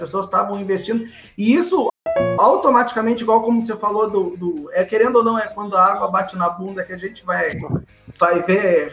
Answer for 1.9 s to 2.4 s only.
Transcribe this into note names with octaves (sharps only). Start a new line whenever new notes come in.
E5
A#2 F3 C#5